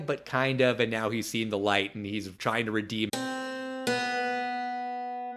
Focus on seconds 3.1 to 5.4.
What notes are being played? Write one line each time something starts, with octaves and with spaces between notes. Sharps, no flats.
C4
B3